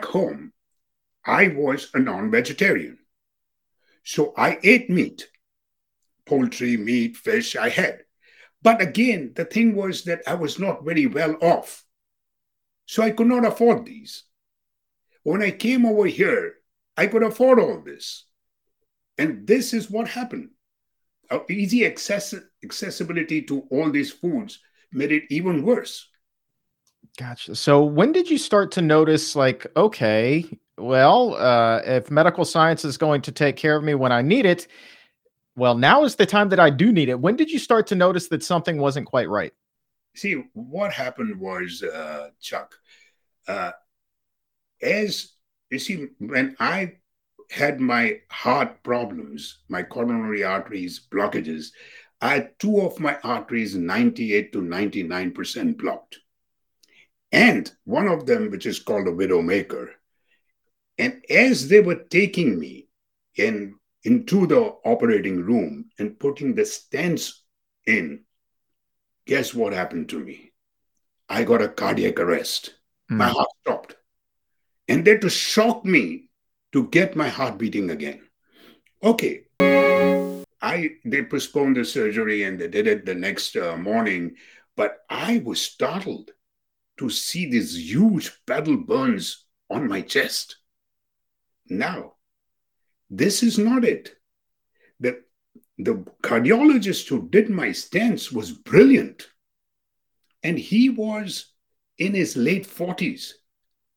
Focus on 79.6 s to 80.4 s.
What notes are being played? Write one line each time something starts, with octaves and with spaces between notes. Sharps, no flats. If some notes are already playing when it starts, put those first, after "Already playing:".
Already playing: F#3 C#4 G#4 C#5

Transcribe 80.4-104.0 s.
I they postponed the surgery and they did it the next uh, morning, but I was startled to see these huge battle burns on my chest. Now, this is not it. The, the cardiologist who did my stents was brilliant. And he was in his late 40s.